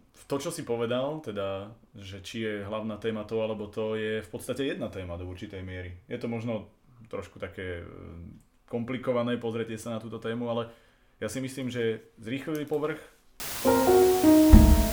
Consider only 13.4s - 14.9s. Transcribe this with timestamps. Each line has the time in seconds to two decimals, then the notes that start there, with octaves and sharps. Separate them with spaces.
13.65 C4 A#4
13.87 F#4
14.23 D#4
14.53 A3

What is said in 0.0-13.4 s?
to, čo si povedal, teda, že či je hlavná téma to alebo to, je v podstate jedna téma do určitej miery. Je to možno trošku také komplikované, pozrieť sa na túto tému, ale ja si myslím, že zrýchlivý povrch,